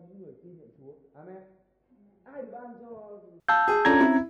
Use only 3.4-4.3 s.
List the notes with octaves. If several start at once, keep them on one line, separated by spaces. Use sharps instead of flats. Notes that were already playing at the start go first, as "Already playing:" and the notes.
F5 A5 E6 G6
G#4
C#4 D4 F4 A4 A#5 G#6
C4 E4